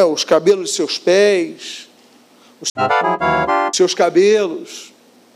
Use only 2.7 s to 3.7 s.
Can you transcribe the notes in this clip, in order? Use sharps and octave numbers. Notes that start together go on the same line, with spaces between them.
G#2 C3 C4 E5 F6
A4 B4 D5 F5 F#5
F3 F#3 E4 G#4
D#2 E3 F#3 E4 C#5 F5
D4 F4 G4 C6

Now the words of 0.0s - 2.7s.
os cabelos de seus pés, os